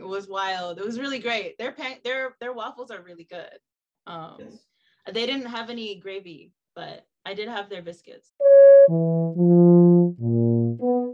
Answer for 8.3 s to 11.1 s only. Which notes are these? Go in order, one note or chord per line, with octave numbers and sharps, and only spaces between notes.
C#5
E3
F3
A#2
B3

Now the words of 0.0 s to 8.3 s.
It was wild. It was really great. Their pan- their their waffles are really good. Um, yes. They didn't have any gravy, but I did have their biscuits.